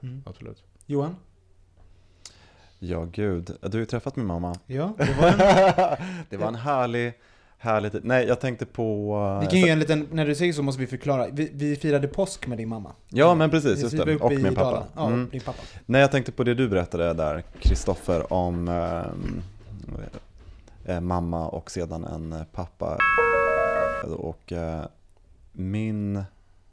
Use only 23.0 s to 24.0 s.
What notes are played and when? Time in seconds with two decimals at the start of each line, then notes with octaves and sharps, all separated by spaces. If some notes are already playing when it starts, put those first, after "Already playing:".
Already playing: C#6 E6 G#6 C#7 E7
23.18 A#4
23.33 C#5
23.47 D#5
23.57 E5
23.76 D#5
23.81 C#5